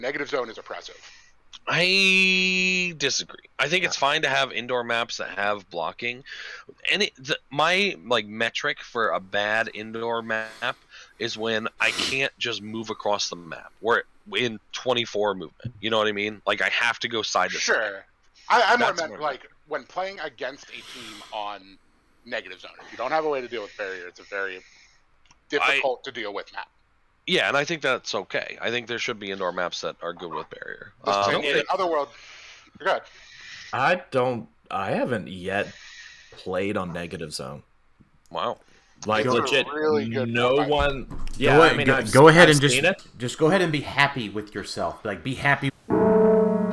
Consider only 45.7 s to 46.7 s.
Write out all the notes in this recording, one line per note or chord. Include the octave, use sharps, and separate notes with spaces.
A2 F#3 G#3 A3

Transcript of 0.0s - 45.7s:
negative zone is oppressive. I disagree. I think it's fine to have indoor maps that have blocking. And it, the, my like metric for a bad indoor map is when I can't just move across the map. Where in 24 movement. You know what I mean? Like I have to go side to side. Sure. I, I more meant like when playing against a team on negative zone. If you don't have a way to deal with barrier, it's a very difficult to deal with map. Yeah, and I think that's okay. I think there should be indoor maps that are good with barrier. The Um, same in Otherworld. You're good. I don't. I haven't yet played on negative zone. wow. Like It's a legit, really good no map. one. Yeah, go, I mean, go, I've- go ahead I've and just it. just go ahead and be happy with yourself. Like be happy